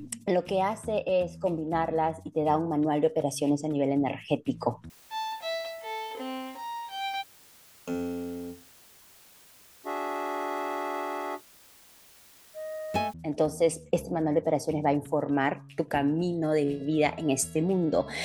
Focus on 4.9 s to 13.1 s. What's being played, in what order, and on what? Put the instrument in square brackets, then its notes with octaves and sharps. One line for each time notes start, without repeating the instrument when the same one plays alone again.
[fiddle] A5
E5
A4
C4
A#5
G5
[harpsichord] F2
[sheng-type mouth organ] D4 F#4 G#4 E5
[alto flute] D#5
[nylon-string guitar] A3 G#5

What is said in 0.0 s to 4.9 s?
lo que hace es combinarlas y te da un manual de operaciones a nivel energético.